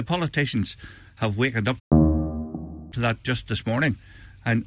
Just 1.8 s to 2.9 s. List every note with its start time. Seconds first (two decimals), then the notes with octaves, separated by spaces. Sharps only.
1.92 D#2